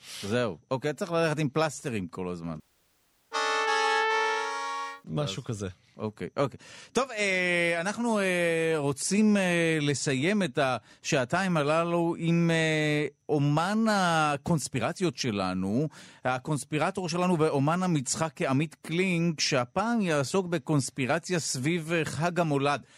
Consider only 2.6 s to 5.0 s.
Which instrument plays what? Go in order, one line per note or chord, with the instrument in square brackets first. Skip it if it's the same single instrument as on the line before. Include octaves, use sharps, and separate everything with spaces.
[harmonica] C#4 D4 D#5 [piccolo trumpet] A4
[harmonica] C#4 G#4 G#5
C#4 A#4 C#5